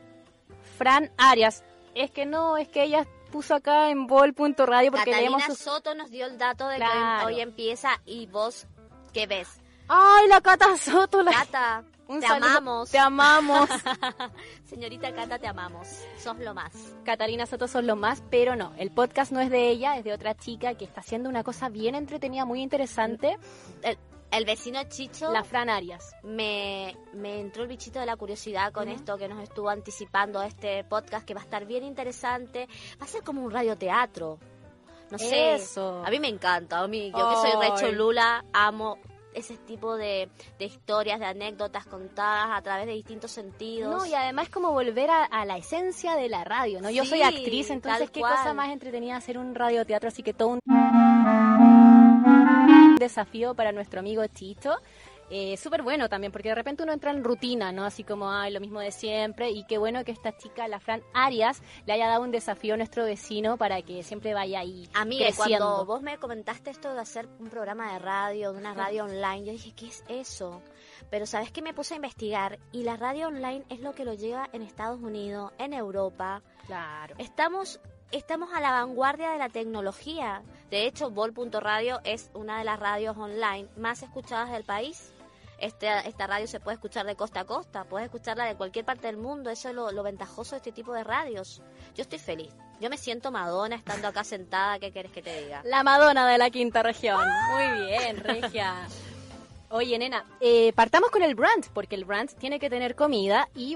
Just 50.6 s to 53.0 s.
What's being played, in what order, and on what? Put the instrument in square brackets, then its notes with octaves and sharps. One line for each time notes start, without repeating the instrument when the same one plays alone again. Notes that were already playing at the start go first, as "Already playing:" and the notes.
[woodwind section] A#3 C4
A#3 C4
A3 B3
A#3 C4
B3 C#4
C4 D4
C#4 D#4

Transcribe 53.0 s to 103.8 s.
desafío para nuestro amigo Chicho eh, súper bueno también, porque de repente uno entra en rutina, ¿no? Así como, ay, lo mismo de siempre. Y qué bueno que esta chica, la Fran Arias, le haya dado un desafío a nuestro vecino para que siempre vaya ahí. A mí, cuando vos me comentaste esto de hacer un programa de radio, de una radio online, yo dije, ¿qué es eso? Pero sabes que me puse a investigar y la radio online es lo que lo lleva en Estados Unidos, en Europa. Claro. Estamos estamos a la vanguardia de la tecnología. De hecho, Vol.radio es una de las radios online más escuchadas del país. Este, esta radio se puede escuchar de costa a costa, puedes escucharla de cualquier parte del mundo, eso es lo, ventajoso de este tipo de radios. Yo estoy feliz. Yo me siento Madonna estando acá sentada, ¿qué quieres que te diga? La Madonna de la quinta región. Muy bien, Regia. Oye, nena, eh, partamos con el brand, porque el brand tiene que tener comida y